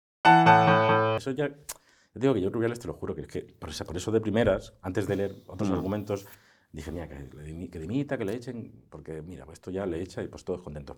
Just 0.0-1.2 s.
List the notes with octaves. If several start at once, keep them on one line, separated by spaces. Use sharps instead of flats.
E3 F#5 A5
A2 F#5 A5
A2
A2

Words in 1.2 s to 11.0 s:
Eso ya. Te digo que yo, Rubiales, te lo juro, que es que por eso, por eso de primeras, antes de leer otros mm. argumentos, dije, mira, que, que dimita, que le echen, porque mira, pues esto ya le echa y pues todos contentos.